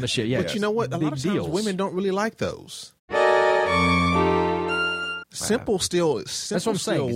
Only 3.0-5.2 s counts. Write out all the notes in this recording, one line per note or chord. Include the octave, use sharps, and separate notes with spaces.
F#4 A4 A#4 D5 D#5 G#5
F2 C#6 D6
D#4 F4 G4 A4
F6